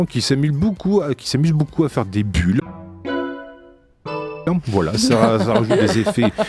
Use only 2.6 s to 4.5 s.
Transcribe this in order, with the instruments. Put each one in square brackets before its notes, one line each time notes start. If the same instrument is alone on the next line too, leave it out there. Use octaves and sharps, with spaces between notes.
[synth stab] F#2 E3
C#4 F4 B4 E5 F#6
D#3 A4 B4 D5 E7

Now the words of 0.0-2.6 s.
qui s'amusent beaucoup, à, qui s'amusent beaucoup à faire des bulles.